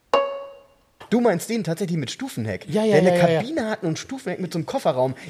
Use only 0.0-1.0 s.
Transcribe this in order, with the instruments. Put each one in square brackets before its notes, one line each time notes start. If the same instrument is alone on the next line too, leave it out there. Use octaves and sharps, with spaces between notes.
[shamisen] C#5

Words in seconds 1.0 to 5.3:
Du meinst den tatsächlich mit Stufenheck. Ja, ja, Der eine ja, ja, ja. Kabine hat und Stufenheck mit so einem Kofferraum.